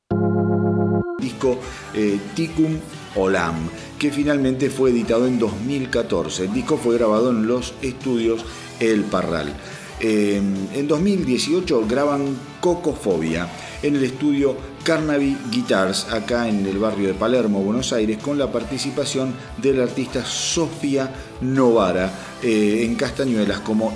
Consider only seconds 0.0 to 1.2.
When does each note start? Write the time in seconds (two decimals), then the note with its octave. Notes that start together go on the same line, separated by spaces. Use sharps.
0.11 G#2 F3 G#3 F4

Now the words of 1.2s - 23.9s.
disco eh, Ticum Olam, que finalmente fue editado en 2014. El disco fue grabado en los estudios El Parral. En 2018 graban Cocofobia en el estudio Carnaby Guitars, acá en el barrio de Palermo, Buenos Aires, con la participación de la artista Sofía Novara eh, en Castañuelas como